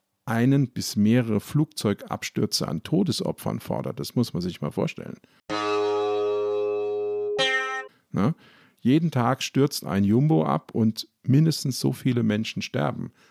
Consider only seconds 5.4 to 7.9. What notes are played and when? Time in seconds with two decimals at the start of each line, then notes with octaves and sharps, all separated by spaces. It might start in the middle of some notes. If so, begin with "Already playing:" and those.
5.50 G#2
7.39 C4